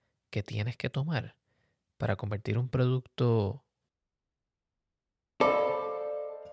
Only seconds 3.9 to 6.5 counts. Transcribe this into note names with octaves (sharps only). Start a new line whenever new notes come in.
A4 C5 D5 D#5 F5 B5 D6